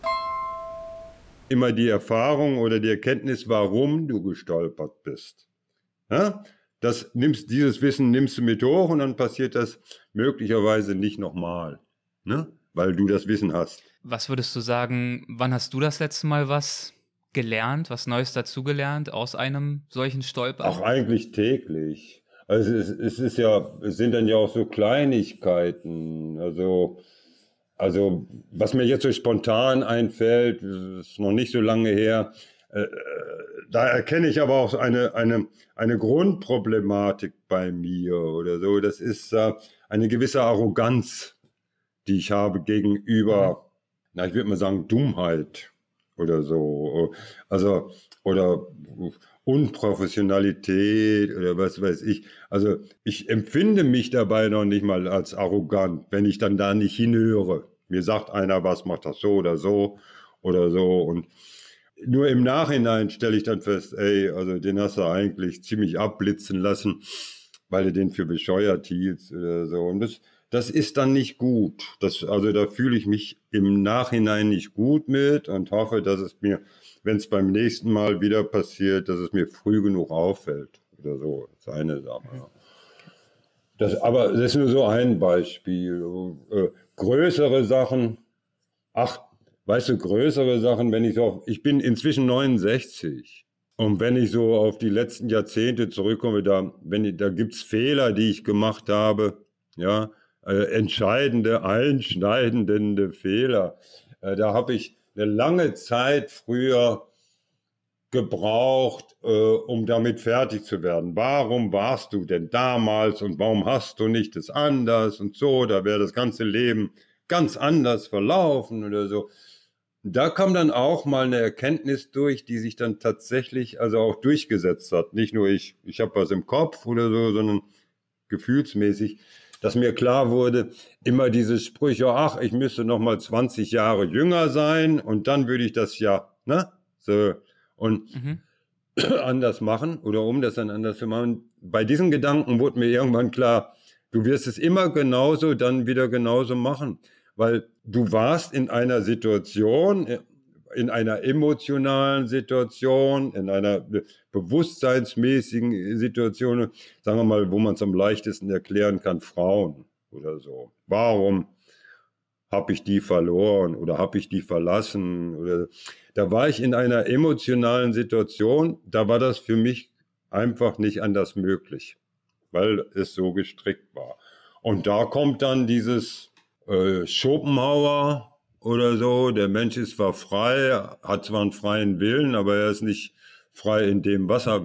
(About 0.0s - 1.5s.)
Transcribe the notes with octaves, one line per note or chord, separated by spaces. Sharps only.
E5 C6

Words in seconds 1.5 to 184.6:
immer die Erfahrung oder die Erkenntnis, warum du gestolpert bist. Ja? Das nimmst, dieses Wissen nimmst du mit hoch und dann passiert das möglicherweise nicht nochmal. Ne? Weil du das Wissen hast. Was würdest du sagen, wann hast du das letzte Mal was gelernt, was Neues dazugelernt aus einem solchen Stolper? Auch eigentlich täglich. Also es, es ist ja, es sind dann ja auch so Kleinigkeiten. Also also, was mir jetzt so spontan einfällt, ist noch nicht so lange her, äh, da erkenne ich aber auch eine, eine, eine Grundproblematik bei mir oder so. Das ist äh, eine gewisse Arroganz, die ich habe gegenüber, na, ich würde mal sagen, Dummheit oder so. Also, oder Unprofessionalität oder was weiß ich. Also ich empfinde mich dabei noch nicht mal als arrogant, wenn ich dann da nicht hinhöre. Mir sagt einer was, macht das so oder so oder so und nur im Nachhinein stelle ich dann fest, ey, also den hast du eigentlich ziemlich abblitzen lassen, weil du den für bescheuert hielst oder so. Und das, das ist dann nicht gut. Das, also da fühle ich mich im Nachhinein nicht gut mit und hoffe, dass es mir, wenn es beim nächsten Mal wieder passiert, dass es mir früh genug auffällt oder so. Das ist eine Sache. Das, aber das ist nur so ein Beispiel. Äh, größere Sachen, ach, weißt du, größere Sachen, wenn ich so, ich bin inzwischen 69. Und wenn ich so auf die letzten Jahrzehnte zurückkomme, da, wenn ich, da gibt's Fehler, die ich gemacht habe, ja, äh, entscheidende, einschneidende Fehler. Äh, da habe ich eine lange Zeit früher gebraucht, äh, um damit fertig zu werden. Warum warst du denn damals und warum hast du nicht das anders und so? Da wäre das ganze Leben ganz anders verlaufen oder so. Da kam dann auch mal eine Erkenntnis durch, die sich dann tatsächlich also auch durchgesetzt hat. Nicht nur ich, ich habe was im Kopf oder so, sondern gefühlsmäßig, dass mir klar wurde, immer diese Sprüche, ach, ich müsste noch mal 20 Jahre jünger sein und dann würde ich das ja, ne? So, und mhm. anders machen oder um das dann anders zu machen. Bei diesen Gedanken wurde mir irgendwann klar, du wirst es immer genauso dann wieder genauso machen, weil du warst in einer Situation, in einer emotionalen Situation, in einer bewusstseinsmäßigen Situation, sagen wir mal, wo man es am leichtesten erklären kann, Frauen. oder so. Warum habe ich die verloren oder habe ich die verlassen oder da war ich in einer emotionalen Situation, da war das für mich einfach nicht anders möglich, weil es so gestrickt war. Und da kommt dann dieses äh, Schopenhauer oder so, der Mensch ist zwar frei, hat zwar einen freien Willen, aber er ist nicht frei in dem, was er